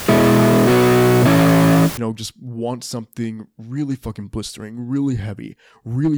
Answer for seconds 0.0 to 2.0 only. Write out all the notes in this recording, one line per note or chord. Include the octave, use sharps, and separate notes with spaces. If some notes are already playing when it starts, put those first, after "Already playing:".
B2 G#3 E4
B2 F#3 B3 F#4
E3 C#4 E4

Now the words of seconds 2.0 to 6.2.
know, just wants something really fucking blistering, really heavy, really